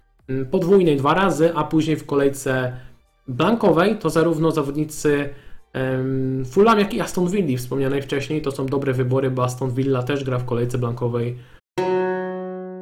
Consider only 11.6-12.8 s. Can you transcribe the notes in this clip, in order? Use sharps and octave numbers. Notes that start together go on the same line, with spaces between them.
F#3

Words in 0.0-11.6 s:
mm, podwójnej dwa razy, a później w kolejce blankowej to zarówno zawodnicy Fulham, jak i Aston Villa wspomnianej wcześniej. To są dobre wybory, bo Aston Villa też gra w kolejce blankowej